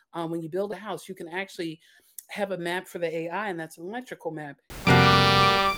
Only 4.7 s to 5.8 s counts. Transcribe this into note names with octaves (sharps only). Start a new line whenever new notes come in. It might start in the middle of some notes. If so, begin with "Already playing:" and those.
F2 C3 G3 A3 A#3 F#4 D6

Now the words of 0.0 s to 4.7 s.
Um, when you build a house, you can actually have a map for the AI, and that's an electrical map.